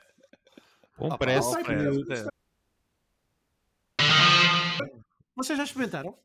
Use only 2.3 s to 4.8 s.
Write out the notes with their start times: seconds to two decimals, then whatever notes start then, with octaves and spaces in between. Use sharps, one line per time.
4.00 D3
4.10 D#3
4.19 F3